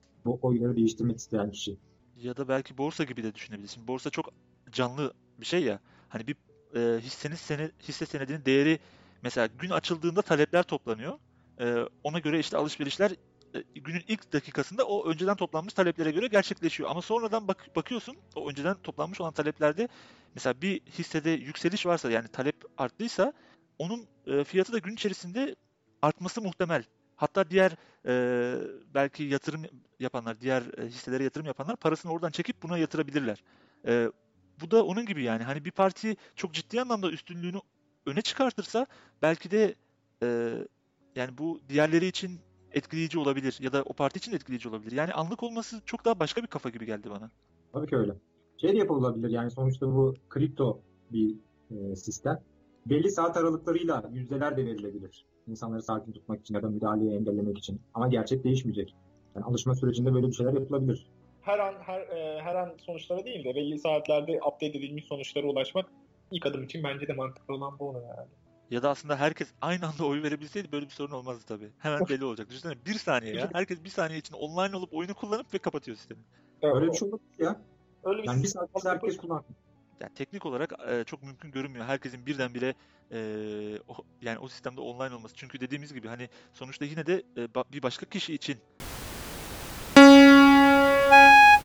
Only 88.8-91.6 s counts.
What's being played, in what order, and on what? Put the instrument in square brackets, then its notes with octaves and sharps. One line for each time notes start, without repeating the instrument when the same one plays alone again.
[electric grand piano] C#4
[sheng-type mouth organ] G#5